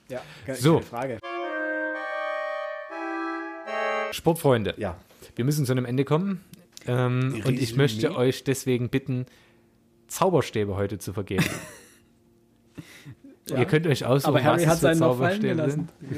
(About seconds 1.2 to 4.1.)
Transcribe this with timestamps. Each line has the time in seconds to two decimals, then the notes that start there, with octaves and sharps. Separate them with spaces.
1.23 F4 C#5 C6 D6
1.43 D#4 C5
1.94 D5 D#5 G5 C#6
2.91 E4 G4 E5 G#5
3.67 A3 G#4 C#5 D#5 G5 E6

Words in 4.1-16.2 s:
Sportfreunde. Ja. Wir müssen zu einem Ende kommen. Ähm, und ich möchte euch deswegen bitten, Zauberstäbe heute zu vergeben. Ja. Ihr könnt euch aussuchen, Aber Harry was hat seinen noch fallen gelassen, sind.